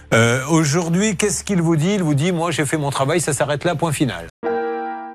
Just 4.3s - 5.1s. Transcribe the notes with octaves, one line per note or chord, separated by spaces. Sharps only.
A#3 E4 A#4 G5